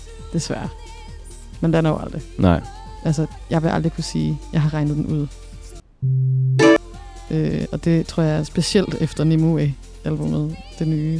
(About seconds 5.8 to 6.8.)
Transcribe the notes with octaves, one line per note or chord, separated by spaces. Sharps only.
C3
E4 A4 D5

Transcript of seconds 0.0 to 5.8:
desværre. Man lander jo aldrig. Nej. Altså, jeg vil aldrig kunne sige, at jeg har regnet den ud.